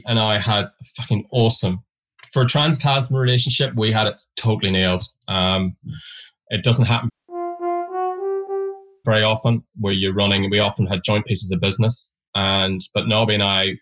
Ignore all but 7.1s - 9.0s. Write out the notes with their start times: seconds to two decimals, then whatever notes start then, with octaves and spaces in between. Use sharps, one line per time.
7.31 F4
7.60 F4
7.90 F#4
8.19 G4
8.48 G4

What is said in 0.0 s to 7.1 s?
and I had a fucking awesome for a trans-Tasman relationship. We had it totally nailed. Um, it doesn't happen